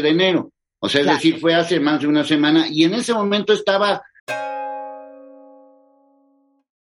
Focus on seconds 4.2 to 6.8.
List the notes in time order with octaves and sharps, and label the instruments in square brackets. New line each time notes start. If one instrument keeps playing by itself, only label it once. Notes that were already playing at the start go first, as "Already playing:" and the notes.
[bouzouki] C#4 C5 D#5 G#5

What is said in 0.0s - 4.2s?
de enero. O sea, es Claro. decir, fue hace más de una semana. Y en ese momento estaba